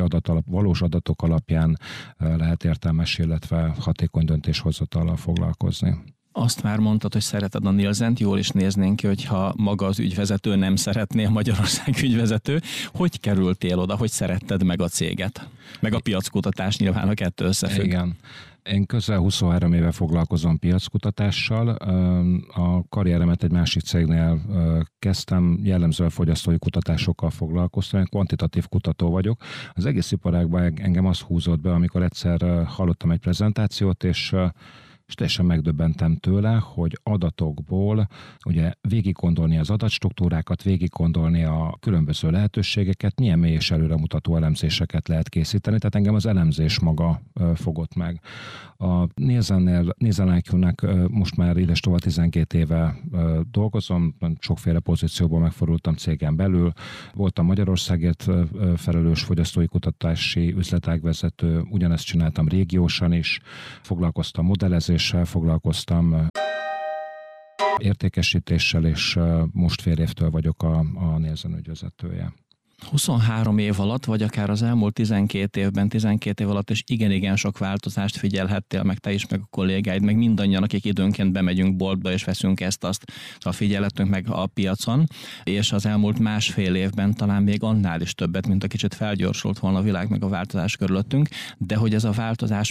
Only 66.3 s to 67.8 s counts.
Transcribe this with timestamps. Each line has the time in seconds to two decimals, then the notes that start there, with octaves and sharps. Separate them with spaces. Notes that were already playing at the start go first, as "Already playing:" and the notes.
66.35 D#5 G5
67.59 G4 G#4 D#5 B5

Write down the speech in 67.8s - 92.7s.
értékesítéssel, és most fél évtől vagyok a, a Nielsen ügyvezetője. 23 év alatt, vagy akár az elmúlt 12 évben, 12 év alatt, és igen-igen sok változást figyelhettél, meg te is, meg a kollégáid, meg mindannyian, akik időnként bemegyünk boltba, és veszünk ezt-azt, szóval figyelhetünk meg a piacon, és az elmúlt másfél évben talán még annál is többet, mint a kicsit felgyorsult volna a világ, meg a változás körülöttünk, de hogy ez a változás